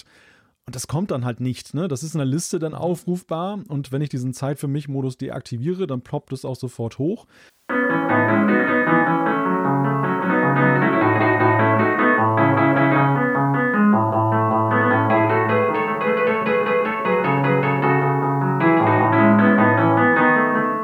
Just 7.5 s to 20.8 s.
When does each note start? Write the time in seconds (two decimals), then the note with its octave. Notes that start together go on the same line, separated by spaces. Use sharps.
7.69 B3 C#4
7.89 E3 C#4
8.09 A2 B3 D#4
8.28 G#3 C#4 E4
8.48 B3 D#4 F#4
8.59 C#4
8.67 B3 D#4
8.87 E3 B3 D#4
9.06 E3 C#4
9.26 A3 C#4
9.45 F#3
9.65 C#3
9.84 A3
10.03 F#3 C#4
10.22 F#3 C#4
10.30 B3 D#4
10.43 C#3
10.56 B3 D#4
10.62 F#3
10.75 F#4
10.82 A3 C#4 E4
10.93 E4
11.01 A2 D#4 F#4
11.16 G#4
11.20 A2 D#4 F#4
11.40 A2 D#4 F#4
11.59 A3 C#4 E4
11.79 A3 D#4 F#4
11.98 A3 B3 D#4
12.18 A2
12.37 C#3 C#4 E4
12.56 C#3 C#4 E4
12.76 C#3 C#4 E4
12.91 D#4
12.95 C#3 C#4
13.16 B3
13.35 C#3
13.54 B3
13.74 G#3
13.93 A2
14.12 A2
14.32 A3
14.51 A2
14.71 A3 B3
14.81 B3
14.91 A2 C#4
15.10 A2 E4 G#4
15.30 A3 F#4 A4
15.49 A3 G#4 B4
15.69 D#3
15.74 A4 C#5
15.88 A3
16.01 G#4 B4
16.07 A3
16.17 B4
16.27 A3 A4 C#5
16.46 A3 G#4 B4
16.66 A3 G#4 B4
16.85 A3 A4 C#5
17.05 F#3 G#4 B4
17.24 C#3 A4 C#5
17.44 F#3 G#4 B4
17.63 C#3 A4 C#5
17.82 C#3 F#4 A4
18.02 C#3
18.22 C#3
18.41 F#3
18.60 E3 E4 G#4
18.77 A2 G#4
18.87 D#4 F#4
19.00 A2
19.12 C#4 E4
19.19 G#3
19.38 B3 C#4 E4
19.58 A2 B3 D#4
19.77 E3 C#4
19.97 B3
20.16 D#3 B3 D#4
20.36 A3
20.55 A3